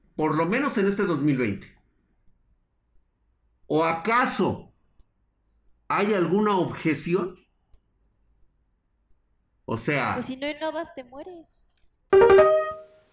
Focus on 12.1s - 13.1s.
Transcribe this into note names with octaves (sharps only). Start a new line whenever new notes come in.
G4
A#4
G4
D#5